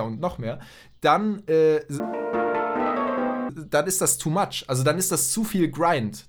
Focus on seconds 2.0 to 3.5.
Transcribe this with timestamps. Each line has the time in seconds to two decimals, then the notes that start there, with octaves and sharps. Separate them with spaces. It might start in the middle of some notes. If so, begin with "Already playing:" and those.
Already playing: A3 D4 F4
2.14 A#4
2.33 A3 D4 F4 A#4
2.55 A4
2.75 B3 D#4 G4 E5
2.86 D#5
2.96 C#5
3.07 C5
3.17 B3 D#4 G4 C5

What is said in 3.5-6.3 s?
dann ist das too much. Also dann ist das zu viel Grind.